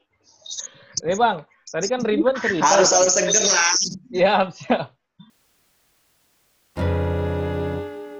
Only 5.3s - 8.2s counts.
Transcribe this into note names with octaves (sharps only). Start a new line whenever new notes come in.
F2 C#3 D4 G#4 B4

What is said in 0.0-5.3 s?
Ini Bang, Tadi kan Ridwan cerita. Harus harus seger lah. Iya, siap.